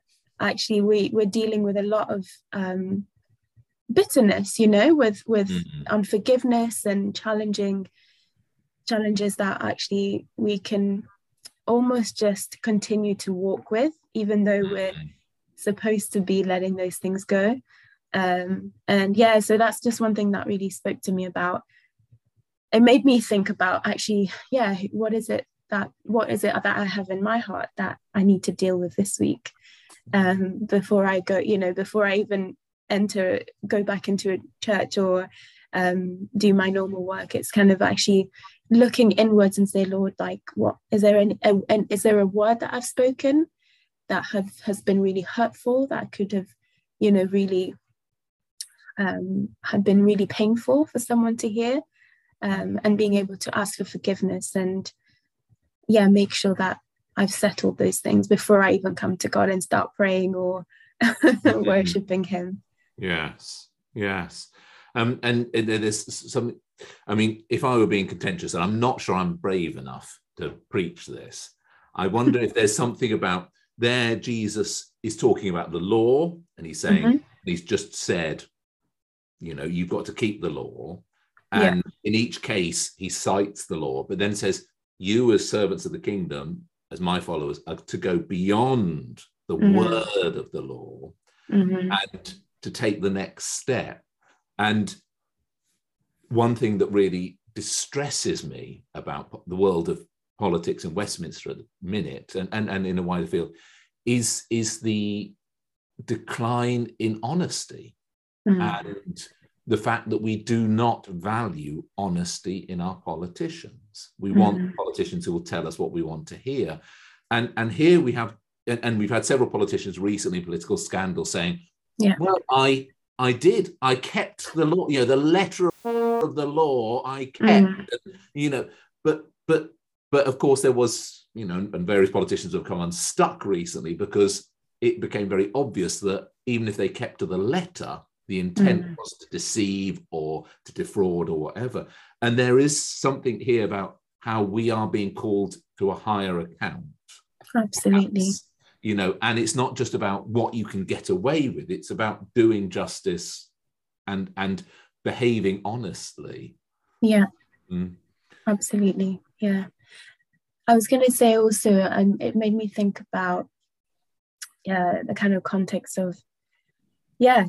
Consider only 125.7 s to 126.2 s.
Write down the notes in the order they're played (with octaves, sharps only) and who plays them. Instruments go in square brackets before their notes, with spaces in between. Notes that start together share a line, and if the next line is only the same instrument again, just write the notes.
[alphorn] A#3